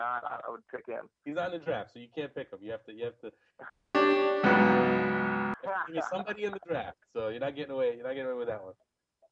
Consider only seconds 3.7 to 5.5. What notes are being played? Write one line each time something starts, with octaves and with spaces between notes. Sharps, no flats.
D4 G4 C#5
C#2 G#2 F#3 B3